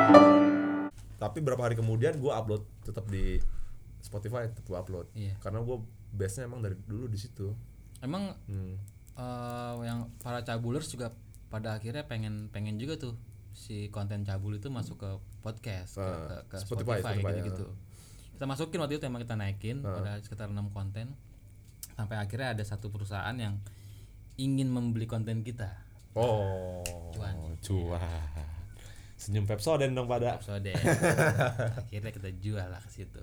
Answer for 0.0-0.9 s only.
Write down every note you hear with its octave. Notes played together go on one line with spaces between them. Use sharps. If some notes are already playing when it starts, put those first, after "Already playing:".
Already playing: A1 E5
G2
D5